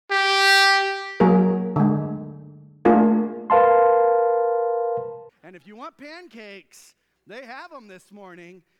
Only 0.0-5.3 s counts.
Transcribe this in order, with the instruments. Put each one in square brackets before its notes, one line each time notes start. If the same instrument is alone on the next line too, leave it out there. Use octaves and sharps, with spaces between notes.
[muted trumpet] G4
[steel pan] F#3 A#3 G#4 A#4
D3 G#3
A3 A#3 D4 F4 G#4 A#4
[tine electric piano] A#4 B4 F5 A5 C6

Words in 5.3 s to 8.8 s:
And if you want pancakes, they have them this morning